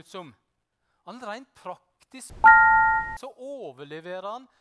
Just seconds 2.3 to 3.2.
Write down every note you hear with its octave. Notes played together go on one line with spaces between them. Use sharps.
A5 F6 A#6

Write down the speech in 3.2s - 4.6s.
så overleverer han